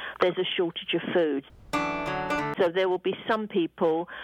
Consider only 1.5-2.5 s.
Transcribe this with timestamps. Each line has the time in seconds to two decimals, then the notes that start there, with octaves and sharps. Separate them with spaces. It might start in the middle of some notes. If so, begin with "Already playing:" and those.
1.73 F#2 E3 A3 D4
2.06 F#2 D3 F#3
2.30 D4
2.38 D3 A3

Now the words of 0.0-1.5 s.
there's a shortage of food.